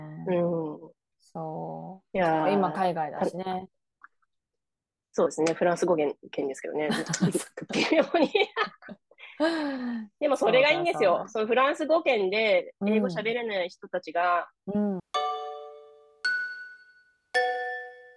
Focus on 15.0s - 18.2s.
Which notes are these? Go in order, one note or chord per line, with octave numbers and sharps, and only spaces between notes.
A4 D5 F#5 D6
F#6
B4 F#5 A6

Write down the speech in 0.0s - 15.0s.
うん。そいや今海外だしね。そうですね。フランス語圏圏ですけどね。微妙に。でもそれがいいんです。よそのフランス語圏で英語うん喋れない人たちが、うん。